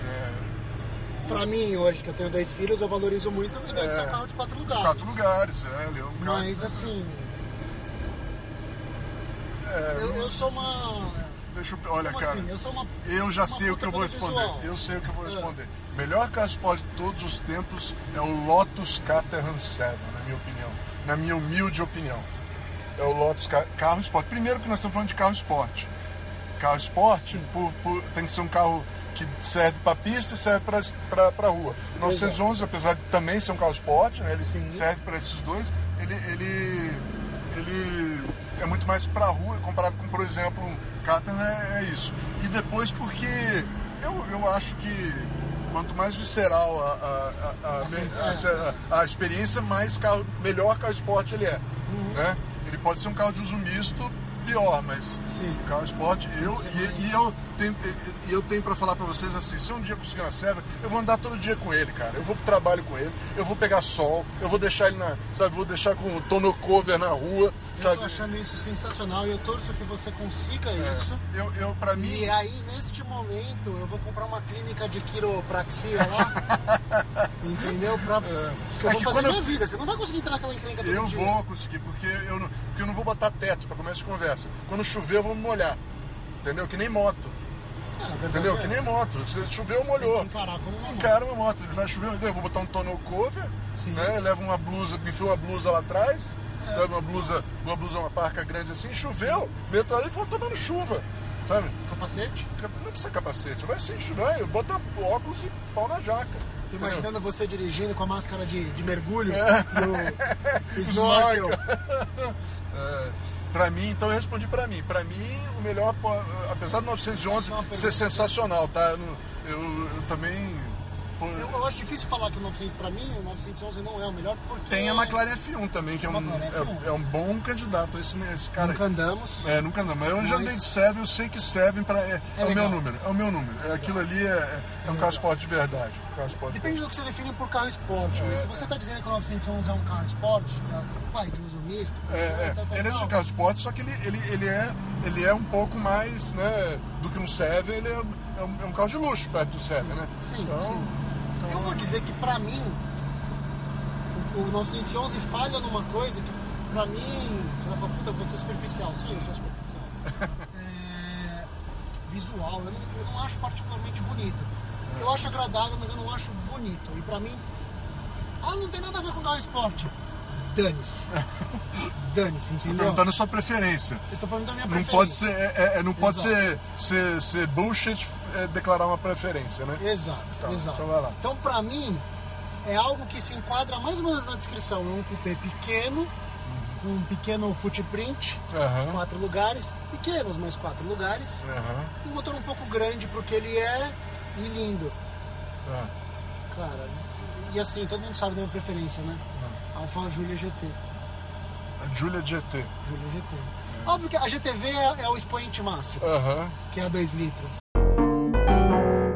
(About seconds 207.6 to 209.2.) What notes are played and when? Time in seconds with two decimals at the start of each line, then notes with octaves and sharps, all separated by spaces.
207.75 F1 A#3 D#4
207.98 D3 A#3
208.34 G#1 B4
208.47 A1 G3 F#4 G5
208.70 E1 F#3 B3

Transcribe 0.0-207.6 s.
É, Pra mim, hoje que eu tenho dois filhos, eu valorizo muito a ideia de ser um É. carro de quatro lugares. quatro lugares, é, ele é um carro. Mas assim, É, eu, eu sou uma. Deixa eu. Olha, Como cara. assim? Eu sou uma. Eu já sei o que eu vou responder. visual. Eu sei o que eu vou É. responder. Melhor carro esporte de todos os tempos é o Lotus Caterham 7, na minha opinião. Na minha humilde opinião. É o Lotus Ca- Carro Esporte. Primeiro que nós estamos falando de carro esporte. Carro esporte por- por- tem que ser um carro que serve para pista e serve para rua. O 911, apesar de também ser um carro esporte, né, ele Sim. serve para esses dois, ele, ele, ele é muito mais para rua comparado com, por exemplo, um Caterham é, é isso. E depois porque eu, eu acho que quanto mais visceral a, a, a, a, Assim, a- a- a experiência, mais carro, melhor carro esporte ele é. Uhum. Né? Ele pode ser um carro de uso misto pior, mas Sim. carro esporte, eu, e, e eu tenho, e eu tenho pra falar pra vocês assim, se um dia eu conseguir uma serva, eu vou andar todo dia com ele, cara. Eu vou pro trabalho com ele, eu vou pegar sol, eu vou deixar ele na, sabe, vou deixar com o tono cover na rua, Eu sabe? tô achando isso sensacional e eu torço que você consiga isso. Eu, eu para mim, E aí, neste momento, eu vou comprar uma clínica de quiropraxia lá. entendeu? Pra, que eu É vou fazer minha eu- vida. Você não vai conseguir entrar naquela clínica todo eu dia. vou conseguir, porque eu não, porque eu não vou botar teto pra começar de conversa. Quando chover, eu vou me molhar. Entendeu? Que nem moto. Ah, Entendeu? é Que nem moto. Se choveu, molhou. Encarar como uma moto. Encara uma moto, ele vai chover, eu vou botar um tonneau cover, Sim. né? Leva uma blusa, enfia uma blusa lá atrás, sabe? Uma blusa, uma blusa, uma parca grande assim, choveu, meto ali e vou tomando chuva, sabe? Capacete? Não precisa capacete, vai sem chuva, bota óculos e pau na jaca. Imaginando você dirigindo com a máscara de, de mergulho É. e o snorkel. É, pra mim, então eu respondi pra mim. Pra mim, o melhor, apesar do 911 Uma pergunta. ser sensacional, tá? Eu, eu- eu também. pô, Eu, eu acho difícil falar que o 900, pra mim, o 911 não é o melhor porque... Tem a McLaren F1 também, que é um, McLaren F1. é, é um bom candidato esse, esse cara. Nunca andamos. É, nunca. Mas eu já andei de Seven, eu sei que Seven pra, é, é o meu número. É o meu número. É, aquilo ali é, é um carro esporte de verdade. Carro esporte de Depende do que você define por carro esporte. Mas se você está dizendo que o 911 é um carro esporte, já vai de uso misto, É, é. tal, tal, Ele é um carro esporte, só que ele, ele, ele, é, ele é um pouco mais, né, do que um Seven, ele é, é um, é um carro de luxo perto do Seven, né? Sim, Então, sim. Eu vou dizer que pra mim, o, o 911 falha numa coisa que pra mim, você vai falar, puta, você é superficial. Sim, eu sou superficial. É, visual, eu não, eu não acho particularmente bonito. Eu acho agradável, mas eu não acho bonito. E pra mim, ah, não tem nada a ver com carro esporte. Dane-se. Dane-se, entendeu? perguntando a sua preferência. Eu tô falando da minha Não preferência. pode ser, é, é, não pode Exato. ser, ser, ser bullshit é, declarar uma preferência, né? Exato, Tá, exato. então vai lá. Então, pra mim, é algo que se enquadra mais ou menos na descrição. É um cupê pequeno, com um pequeno footprint, Aham. quatro lugares, pequenos, mas quatro lugares. Aham. Um motor um pouco grande pro que ele é e lindo. Ah. Cara, e assim, todo mundo sabe da minha preferência, né? Alfa Julia GT. A Julia GT. Julia GT. Óbvio que a GTV é, é o expoente máximo, Aham. que é a 2 litros.